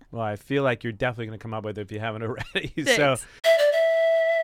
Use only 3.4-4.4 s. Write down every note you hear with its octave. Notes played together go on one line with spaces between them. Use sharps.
E5
D5
E5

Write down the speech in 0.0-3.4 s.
Well, I feel like you're definitely going to come up with it if you haven't already. so,